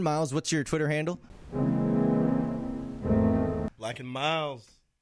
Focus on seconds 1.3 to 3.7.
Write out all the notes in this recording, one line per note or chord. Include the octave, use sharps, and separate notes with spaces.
C#3 E3 G#3 A#3 C4
G#1 E2 D#3 A3 C4